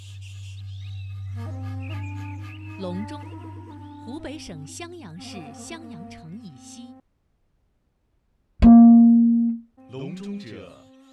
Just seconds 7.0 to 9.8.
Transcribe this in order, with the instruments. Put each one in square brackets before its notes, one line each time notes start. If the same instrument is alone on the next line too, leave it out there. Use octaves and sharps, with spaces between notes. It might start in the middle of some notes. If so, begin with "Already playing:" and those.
[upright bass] A#3